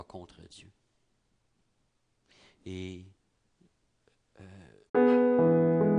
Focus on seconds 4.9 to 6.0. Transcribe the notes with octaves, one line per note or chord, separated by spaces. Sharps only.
B3 G#4
E3
G#3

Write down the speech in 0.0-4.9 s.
contre Dieu. Et euh,